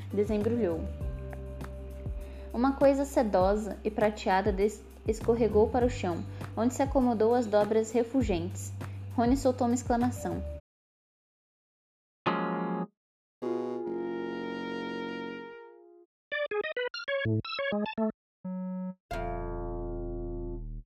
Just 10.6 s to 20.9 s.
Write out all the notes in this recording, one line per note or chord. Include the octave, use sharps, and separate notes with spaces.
F3 F#3 G#3 A#3 C#4
B2 F4 G#4
F#1 A#4
D5
G#4
D#5
B4
F6
C#5
A2
E6
C#5
G#3
A5
A3
F#3
D#1 F2 F5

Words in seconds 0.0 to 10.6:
Desembrulhou. Uma coisa sedosa e prateada escorregou para o chão, onde se acomodou as dobras refulgentes. Rony soltou uma exclamação.